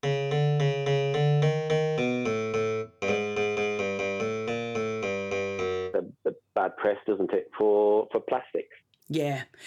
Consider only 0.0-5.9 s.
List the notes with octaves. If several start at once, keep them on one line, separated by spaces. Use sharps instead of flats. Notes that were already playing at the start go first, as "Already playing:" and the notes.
C#3
D3
C#3
C#3
D3
D#3
D#3
B2
A2
A2
G2
G#2
G#2
G#2
G2
G2
A2
A#2
A2
G2
G2
F#2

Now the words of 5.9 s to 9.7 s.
a, a bad press, doesn't it, for, for plastics? Yeah.